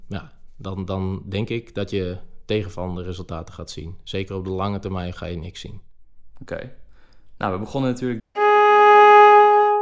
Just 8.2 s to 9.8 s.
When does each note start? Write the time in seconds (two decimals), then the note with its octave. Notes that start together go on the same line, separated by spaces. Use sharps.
8.38 G#4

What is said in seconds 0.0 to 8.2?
ja, dan, dan denk ik dat je tegenvallende resultaten gaat zien. Zeker op de lange termijn ga je niks zien. Oké. Nou, we begonnen natuurlijk